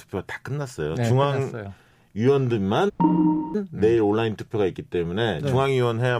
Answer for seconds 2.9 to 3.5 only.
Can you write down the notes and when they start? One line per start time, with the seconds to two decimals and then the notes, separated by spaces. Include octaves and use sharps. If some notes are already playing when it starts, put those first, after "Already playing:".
3.00 F3 C4 D#4 A#5